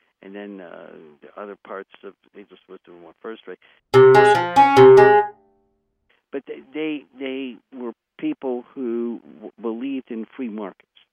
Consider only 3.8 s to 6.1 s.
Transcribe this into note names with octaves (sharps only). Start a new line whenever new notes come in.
C3
G#3
F3
C#4
C3
G#3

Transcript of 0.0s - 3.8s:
and then uh, the other parts of Ageless Wisdom were first rate.